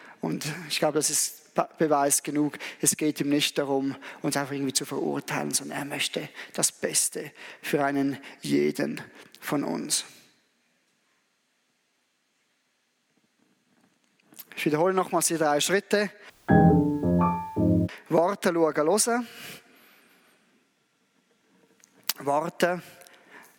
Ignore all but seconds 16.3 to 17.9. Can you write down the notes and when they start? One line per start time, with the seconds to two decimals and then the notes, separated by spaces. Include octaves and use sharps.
16.49 F1 E2 G#3 G5 G#6
16.69 D3 A4
17.03 F2
17.19 A5 D6
17.56 F2 G#2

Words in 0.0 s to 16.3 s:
Und ich glaube, das ist Beweis genug. Es geht ihm nicht darum, uns einfach irgendwie zu verurteilen, sondern er möchte das Beste für einen jeden von uns. Ich wiederhole nochmals die drei Schritte.